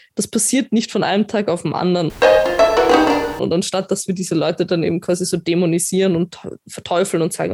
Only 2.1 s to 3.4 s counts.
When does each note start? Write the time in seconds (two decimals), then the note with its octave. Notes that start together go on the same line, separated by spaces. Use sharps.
2.22 C5 D#5 G#5
2.46 F4
2.59 A4 E5
2.77 E3 F#4 A#4
2.89 D#4 G4 G#4
3.07 D4 A#4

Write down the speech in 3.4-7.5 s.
Und anstatt, dass wir diese Leute dann eben quasi so dämonisieren und verteufeln und sagen,